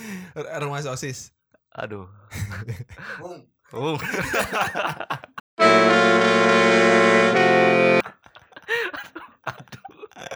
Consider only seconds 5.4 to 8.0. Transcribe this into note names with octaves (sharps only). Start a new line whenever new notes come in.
A#2 F#3 A3 E4
F4
F4
F4
F4
C3 F3 A3 F#4